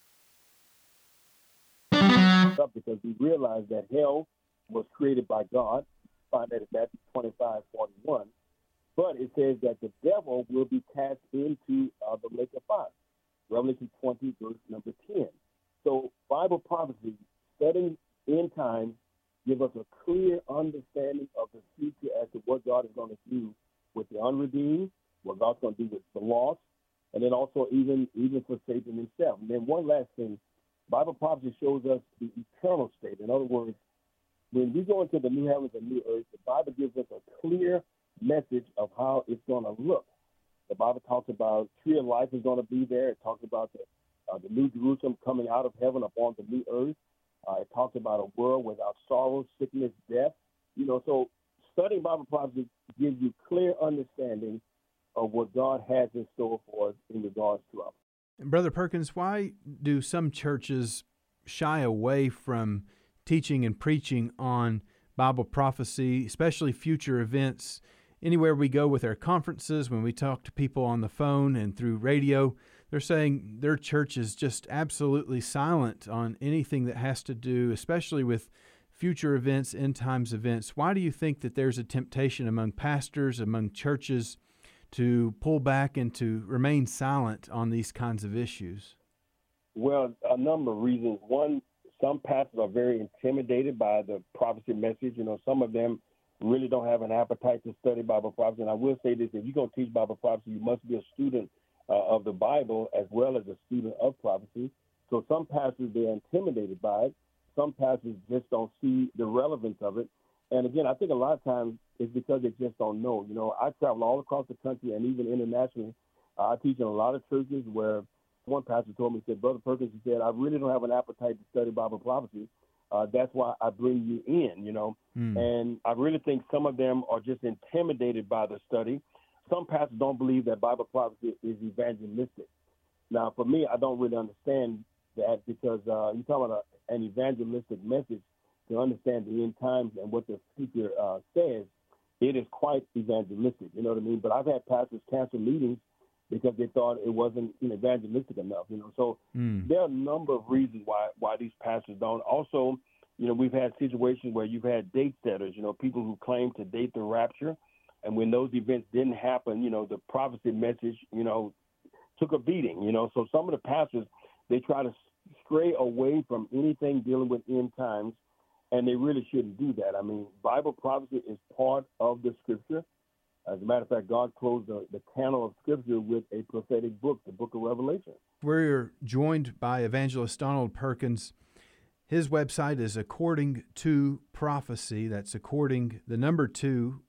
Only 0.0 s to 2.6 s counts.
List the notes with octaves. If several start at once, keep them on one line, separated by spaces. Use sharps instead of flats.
D4
G3
B3
F#3